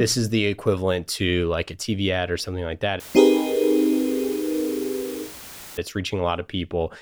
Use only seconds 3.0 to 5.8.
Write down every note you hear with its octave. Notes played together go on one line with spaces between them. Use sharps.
C4 D#4 G4 G#4 A#4 B4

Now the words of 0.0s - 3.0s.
This is the equivalent to like a TV ad or something like that.